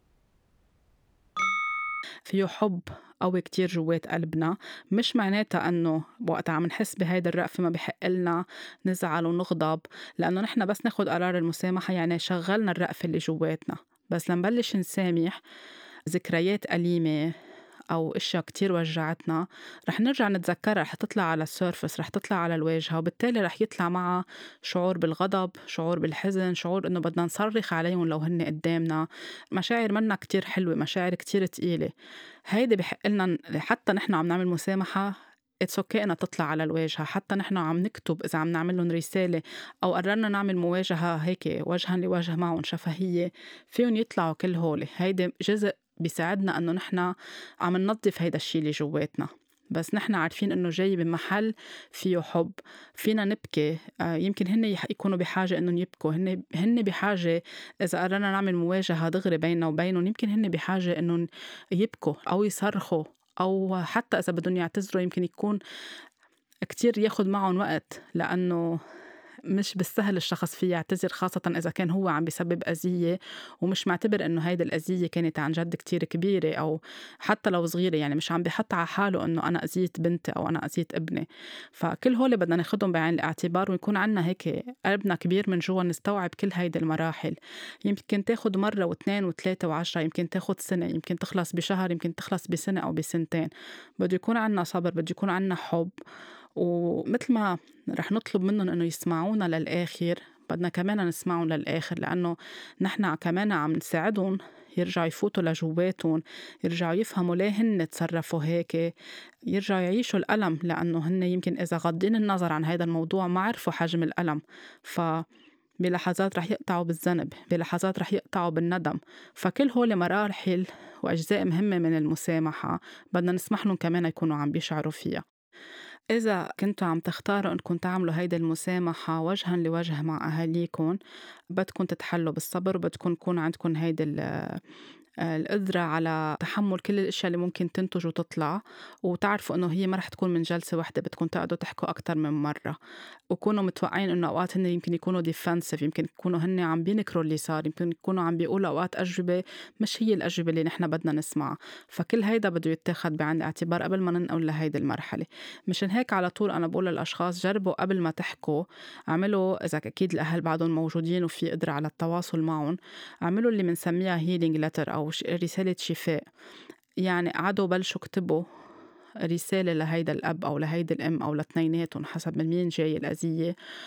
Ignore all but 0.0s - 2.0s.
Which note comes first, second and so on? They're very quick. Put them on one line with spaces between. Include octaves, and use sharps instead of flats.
D#6 C#7 E6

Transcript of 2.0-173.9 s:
فيه حب قوي كتير جوات قلبنا. مش معناتها إنه وقت عم نحس بهيدا الرأفة ما بحق لنا نزعل ونغضب لأنه نحن بس ناخد قرار المسامحة يعني شغلنا الرأفة اللي جواتنا. بس لنبلش نسامح ذكريات أليمة أو أشياء كتير وجعتنا رح نرجع نتذكرها رح تطلع على السيرفس رح تطلع على الواجهة وبالتالي رح يطلع معها شعور بالغضب شعور بالحزن شعور إنه بدنا نصرخ عليهم لو هن قدامنا. مشاعر منا كتير حلوة مشاعر كتير تقيلة. هيدي بحق لنا حتى نحن عم نعمل مسامحة it's okay إنها تطلع على الواجهة. حتى نحن عم نكتب إذا عم نعمل لهم رسالة أو قررنا نعمل مواجهة هيك وجها لوجه معهم شفهية فيهم يطلعوا كل هول. هيدي جزء بيساعدنا إنه نحن عم ننظف هيدا الشيء اللي جواتنا. بس نحن عارفين إنه جاي بمحل فيه حب. فينا نبكي. آه، يمكن هن يكونوا بحاجة إنهم يبكوا. هن هن بحاجة إذا قررنا نعمل مواجهة دغري بيننا وبينهم يمكن هن بحاجة إنهم يبكوا أو يصرخوا أو حتى إذا بدهم يعتذروا يمكن يكون كتير ياخد معهم وقت لأنه مش بالسهل الشخص فيه يعتذر خاصة إذا كان هو عم بيسبب أذية ومش معتبر إنه هيدي الأذية كانت عن جد كتير كبيرة أو حتى لو صغيرة يعني مش عم بحط على حاله إنه أنا أذيت بنتي أو أنا أذيت ابني. فكل هول بدنا ناخدهم بعين الاعتبار ويكون عنا هيك قلبنا كبير من جوا نستوعب كل هيدي المراحل. يمكن تاخد مرة واثنين وثلاثة وعشرة يمكن تاخد سنة يمكن تخلص بشهر يمكن تخلص بسنة أو بسنتين. بده يكون عنا صبر بده يكون عنا حب. ومثل ما رح نطلب منهم إنه يسمعونا للآخر بدنا كمان نسمعهم للآخر لأنه نحن كمان عم نساعدهم يرجعوا يفوتوا لجواتهم يرجعوا يفهموا ليه هن تصرفوا هيك يرجعوا يعيشوا الألم لأنه هن يمكن إذا غضين النظر عن هذا الموضوع ما عرفوا حجم الألم. ف بلحظات رح يقطعوا بالذنب بلحظات رح يقطعوا بالندم. فكل هول مراحل وأجزاء مهمة من المسامحة بدنا نسمح لهم كمان يكونوا عم بيشعروا فيها. إذا كنتوا عم تختاروا إنكم تعملوا هيدي المسامحة وجها لوجه مع أهاليكم بدكم تتحلوا بالصبر وبدكم يكون عندكم هيدي القدرة على تحمل كل الأشياء اللي ممكن تنتج وتطلع. وتعرفوا إنه هي ما رح تكون من جلسة واحدة بدكم تقعدوا تحكوا أكتر من مرة. وكونوا متوقعين إنه أوقات هن يمكن يكونوا defensive يمكن يكونوا هن عم بينكروا اللي صار يمكن يكونوا عم بيقولوا أوقات أجوبة مش هي الأجوبة اللي نحن بدنا نسمعها. فكل هيدا بده يتاخد بعين الاعتبار قبل ما ننقل لهيدي المرحلة. مشان هيك على طول أنا بقول للأشخاص جربوا قبل ما تحكوا اعملوا إذا أكيد الأهل بعدهم موجودين وفي قدرة على التواصل معهم اعملوا اللي بنسميها healing letter أو رسالة شفاء. يعني قعدوا بلشوا كتبوا رسالة لهيدا الأب أو لهيدي الأم أو لاثنيناتهم حسب من مين جاي الأذية